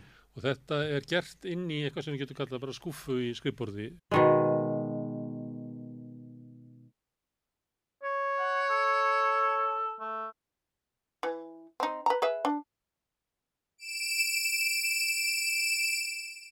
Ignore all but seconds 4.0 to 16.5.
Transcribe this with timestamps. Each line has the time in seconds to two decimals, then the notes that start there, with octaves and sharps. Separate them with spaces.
4.11 B2 D#3 G#3
8.03 C#5
8.39 F#5
8.70 A4
10.00 A3
11.23 E3
11.80 C4 D#4
12.06 B4 A#5
12.22 G#4 B4 E5
12.45 D4
13.78 D7 E7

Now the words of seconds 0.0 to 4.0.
Og þetta er gert inn í eitthvað sem við getum kallað bara skúfu í skrifborði